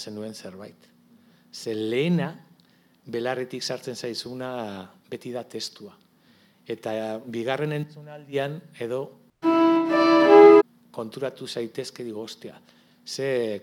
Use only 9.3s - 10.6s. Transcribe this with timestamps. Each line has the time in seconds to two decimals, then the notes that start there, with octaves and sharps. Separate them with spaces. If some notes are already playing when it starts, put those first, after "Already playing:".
9.45 E4
9.88 E4 D5
10.25 E4 G#4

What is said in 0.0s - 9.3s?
zenuen zerbait. Ze lehena, belarretik sartzen zaizuna beti da testua. Eta bigarren entzunaldian edo